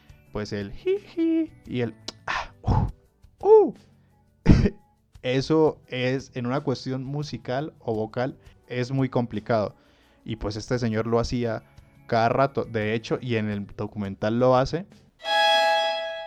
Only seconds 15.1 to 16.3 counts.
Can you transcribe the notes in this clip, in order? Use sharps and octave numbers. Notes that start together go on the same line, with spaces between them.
E5 G#5